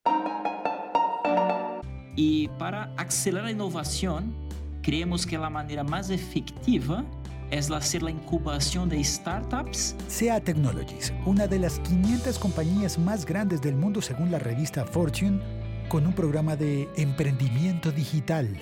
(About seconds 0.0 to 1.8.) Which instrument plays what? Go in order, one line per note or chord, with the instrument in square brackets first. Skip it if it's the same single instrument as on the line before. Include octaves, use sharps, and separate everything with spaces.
[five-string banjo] G#3 C4 D#4 A#5
G#5
G#5
A5
A#5
F#3 A#3 D4 A5
A#5
A5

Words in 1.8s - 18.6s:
Y para acelerar la innovación, creemos que la manera más efectiva es hacer la incubación de startups. SEA Technologies, una de las 500 compañías más grandes del mundo según la revista Fortune, con un programa de emprendimiento digital.